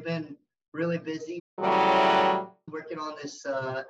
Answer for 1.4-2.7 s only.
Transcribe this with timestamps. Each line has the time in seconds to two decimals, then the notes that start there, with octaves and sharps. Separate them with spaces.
1.60 A2 C#3 E3 F#3 G3